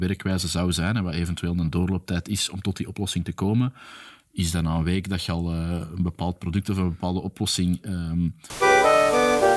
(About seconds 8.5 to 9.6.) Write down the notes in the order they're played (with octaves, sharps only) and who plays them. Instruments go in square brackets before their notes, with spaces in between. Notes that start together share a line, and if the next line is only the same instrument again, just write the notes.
[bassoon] C#2 [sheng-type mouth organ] G4 B4 D6
[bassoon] D3 [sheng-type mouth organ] A4 D#5
[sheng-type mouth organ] B3 D6
[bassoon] A#2 [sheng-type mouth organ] G4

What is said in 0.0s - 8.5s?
werkwijze zou zijn en wat eventueel een doorlooptijd is om tot die oplossing te komen. Is dat na een week dat je al uh, een bepaald product of een bepaalde oplossing um,